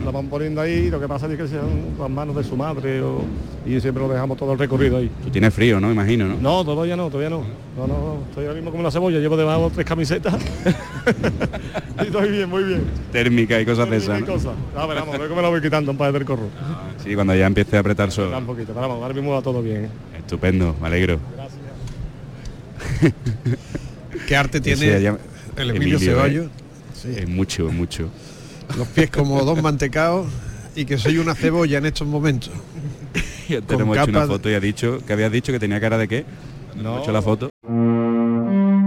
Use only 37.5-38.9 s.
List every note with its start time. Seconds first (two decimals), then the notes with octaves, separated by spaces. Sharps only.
37.68 A#2
38.48 G3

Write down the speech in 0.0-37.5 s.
la van poniendo ahí. Lo que pasa es que sean las manos de su madre o- y siempre lo dejamos todo el recorrido ahí. Tú tienes frío, ¿no? Imagino, ¿no? No, todavía no, todavía no. No, no. Estoy ahora mismo como una cebolla, llevo debajo tres camisetas. y estoy bien, muy bien. Térmica y cosas de esas. ¿no? cosa. A ver, vamos, luego me lo voy quitando un par del corro. Sí, cuando ya empiece a apretar Da un poquito, pero vamos, ahora mismo va todo bien. ¿eh? Estupendo, me alegro. ¿Qué arte Sí, tiene allá- el Emilio, Emilio, Ceballos? ¿eh? Es mucho, es mucho. Los pies como dos mantecados y que soy una cebolla en estos momentos. Tenemos hecho una foto y ha dicho que habías dicho que tenía cara de qué. No, hecho la foto.